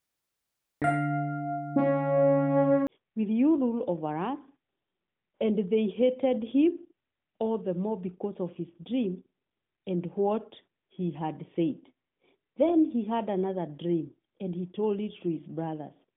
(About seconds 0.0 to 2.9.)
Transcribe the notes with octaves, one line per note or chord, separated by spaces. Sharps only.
D3 F5
C#4